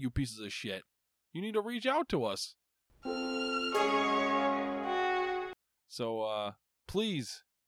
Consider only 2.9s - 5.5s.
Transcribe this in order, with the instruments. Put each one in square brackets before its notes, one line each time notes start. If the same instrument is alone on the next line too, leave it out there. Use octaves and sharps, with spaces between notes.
[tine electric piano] C4 F4 A4 [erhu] F6
[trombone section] F#2 G#3 C#4 [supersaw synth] G#4 [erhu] C#5 [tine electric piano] D#5
[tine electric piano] F5
[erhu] F#4 [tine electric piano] G5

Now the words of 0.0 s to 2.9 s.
You pieces of shit. You need to reach out to us.